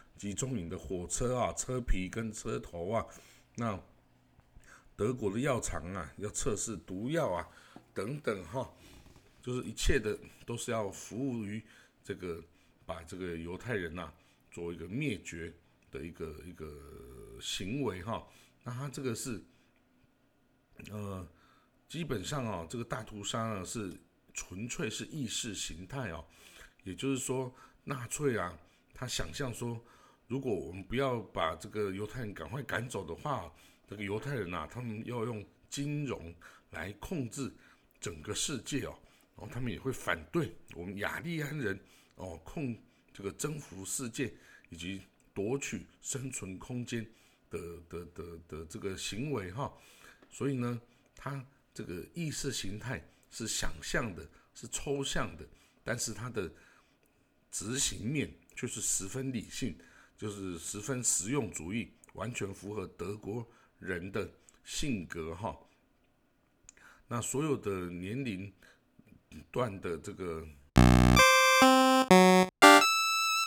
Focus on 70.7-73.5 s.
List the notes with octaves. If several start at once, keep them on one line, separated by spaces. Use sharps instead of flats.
B1
C5 D6
C4
F#3
D4 G4 F5
E6